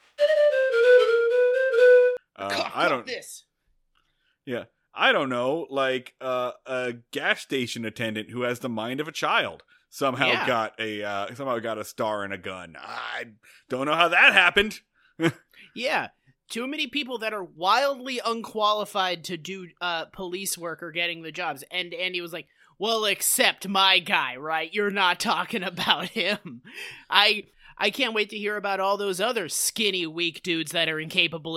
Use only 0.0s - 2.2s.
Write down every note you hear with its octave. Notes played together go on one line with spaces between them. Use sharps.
D5
D#5
D5
C5
A#4
B4
A4
A#4
B4
C5
A#4
B4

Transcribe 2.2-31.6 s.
uh, I don't. this. I don't know, like uh, a gas station attendant who has the mind of a child somehow Yeah. got a uh, somehow got a star and a gun. I don't know how that happened. Yeah. Too many people that are wildly unqualified to do uh, police work are getting the jobs. And Andy was like, well, except my guy, right? You're not talking about him. I. I can't wait to hear about all those other skinny, weak dudes that are incapable